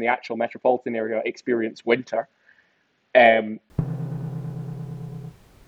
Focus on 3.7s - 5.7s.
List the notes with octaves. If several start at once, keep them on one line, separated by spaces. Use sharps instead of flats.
C3 D#3 E3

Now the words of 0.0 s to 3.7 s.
the actual metropolitan area experience winter. Um,